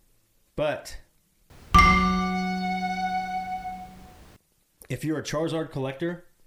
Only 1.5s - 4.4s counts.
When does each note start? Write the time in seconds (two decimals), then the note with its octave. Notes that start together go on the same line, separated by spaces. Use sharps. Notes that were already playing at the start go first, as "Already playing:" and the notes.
1.75 F#3 F#5 D6 C7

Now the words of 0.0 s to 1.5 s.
but